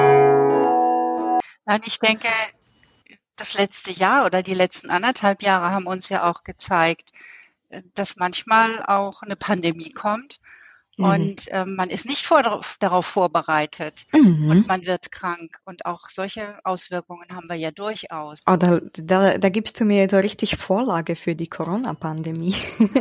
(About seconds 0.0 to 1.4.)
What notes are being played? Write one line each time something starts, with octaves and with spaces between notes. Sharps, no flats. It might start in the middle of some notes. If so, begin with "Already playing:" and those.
Already playing: C#3 B3 E4 A4 C#5
B3 E4 A4 C#5
B3 E4 A4 C#5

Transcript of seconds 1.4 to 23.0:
Nein, ich denke, das letzte Jahr oder die letzten anderthalb Jahre haben uns ja auch gezeigt, äh, dass manchmal auch eine Pandemie kommt Mhm. Und ähm, man ist nicht vor, darauf vorbereitet mhm. und man wird krank. Und auch solche Auswirkungen haben wir ja durchaus. Oh, da, da, da gibst du mir so richtig Vorlage für die Corona-Pandemie.